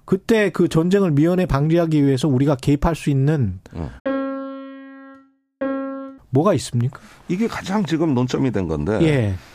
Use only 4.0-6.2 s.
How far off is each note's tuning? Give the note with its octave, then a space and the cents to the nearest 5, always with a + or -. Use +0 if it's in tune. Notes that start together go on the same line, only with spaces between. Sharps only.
C#4 -45
C#4 -45